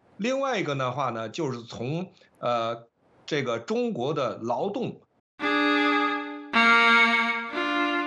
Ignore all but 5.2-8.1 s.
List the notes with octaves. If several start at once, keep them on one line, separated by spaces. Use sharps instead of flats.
D4 G#4
A#3 C#7
D4 F4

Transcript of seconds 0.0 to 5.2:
另外一个的话呢，就是从呃这个中国的劳动